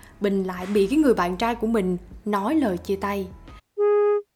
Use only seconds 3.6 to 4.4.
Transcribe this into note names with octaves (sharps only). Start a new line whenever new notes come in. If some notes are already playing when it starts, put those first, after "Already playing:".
G#4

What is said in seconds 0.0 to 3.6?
bình lại bị cái người bạn trai của mình nói lời chia tay.